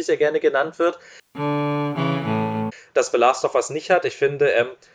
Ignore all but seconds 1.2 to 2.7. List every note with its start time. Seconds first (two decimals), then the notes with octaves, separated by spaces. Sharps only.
1.37 D3
1.96 C#3 E3
2.26 A2